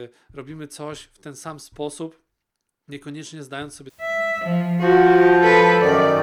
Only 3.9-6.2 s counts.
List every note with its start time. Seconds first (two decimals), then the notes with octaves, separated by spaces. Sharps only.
4.01 E5
4.45 F3
4.80 F3 F#4
5.42 A4 B4
5.81 F#2 D#3 D5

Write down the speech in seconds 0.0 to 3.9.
robimy coś w ten sam sposób, niekoniecznie zdając sobie